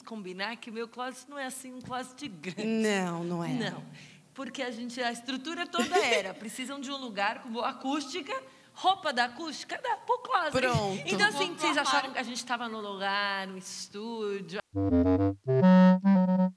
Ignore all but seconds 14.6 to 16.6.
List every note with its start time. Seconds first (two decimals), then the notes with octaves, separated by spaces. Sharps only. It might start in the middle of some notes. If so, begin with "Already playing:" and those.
14.75 G2
14.90 F2
15.04 F#2
15.18 G2
15.48 C3
15.62 F#3
16.05 G3
16.16 F#3
16.27 F#3
16.37 F#3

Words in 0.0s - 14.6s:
combinar que o meu closet não é assim um closet grande. Não, não é. Não. Porque a gente, a estrutura toda era. Precisam de um lugar com boa acústica, roupa da acústica, dá pro closet. Pronto. Então, assim, vocês acharam que a gente estava no lugar, no estúdio.